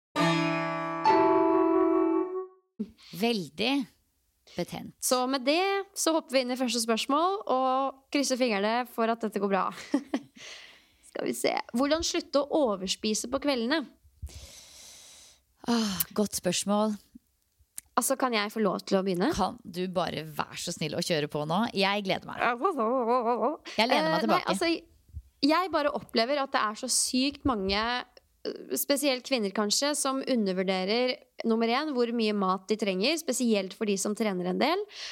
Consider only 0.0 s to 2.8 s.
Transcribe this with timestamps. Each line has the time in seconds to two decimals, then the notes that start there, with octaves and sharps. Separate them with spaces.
0.16 E3 D4
1.05 E4 F#4 G4 A5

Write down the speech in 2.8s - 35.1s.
Veldig betent. Så med det så hopper vi inn i første spørsmål og krysser fingrene for at dette går bra. Skal vi se Hvordan slutte å overspise på kveldene? Ah, godt spørsmål. Altså, Kan jeg få lov til å begynne? Kan du bare være så snill å kjøre på nå? Jeg gleder meg. Jeg lener meg Eh, tilbake. Nei, altså, jeg bare opplever at det er så sykt mange spesielt kvinner kanskje, som undervurderer nummer én, hvor mye mat de trenger, spesielt for de som trener en del.